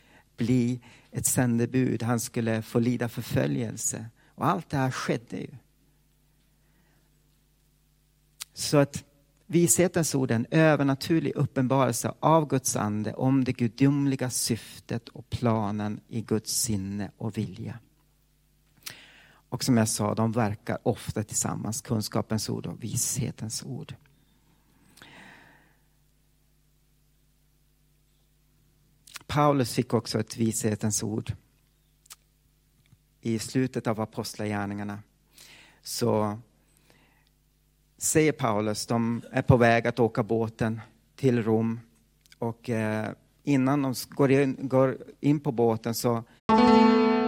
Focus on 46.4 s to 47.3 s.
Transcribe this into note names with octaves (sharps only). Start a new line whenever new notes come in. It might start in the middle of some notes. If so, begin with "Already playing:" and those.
A3 A4 E5 A5 C#6
B3
A3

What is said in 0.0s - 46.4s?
bli ett sändebud, han skulle få lida förföljelse. Och allt det här skedde ju. Så att vishetens ord är en övernaturlig uppenbarelse av Guds ande om det gudomliga syftet och planen i Guds sinne och vilja. Och som jag sa, de verkar ofta tillsammans, kunskapens ord och vishetens ord. Paulus fick också ett vishetens ord i slutet av Apostlagärningarna så säger Paulus, de är på väg att åka båten till Rom och eh, innan de går in, går in på båten så